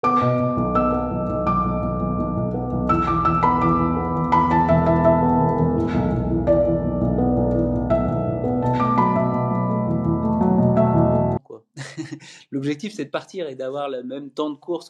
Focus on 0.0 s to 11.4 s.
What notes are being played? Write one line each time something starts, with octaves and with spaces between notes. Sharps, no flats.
B3 D6
B2
B2
B1
B3 E6
B3
B1
B1
B1 D6
B1
B1
B1
B1
B1
B3
B1
E2 E6
E3 D6
E2 E6
B3 B5
E2 D6
E2
B3
E2
E2 B5
E2 A5
E1 E5
E3 E5
E3 E5
B3
E1
E1
A2
B1
B1
E3
E3 D5
E3
B1
B1
B3
B1
E3
A2
B1 E5
B1
A2
B3
B2 A5
A3 D6
F#3 B5
B2 E5
B2
F#3
A3
E2
E2
A3
F#3
B2
A3 E5
E2
A3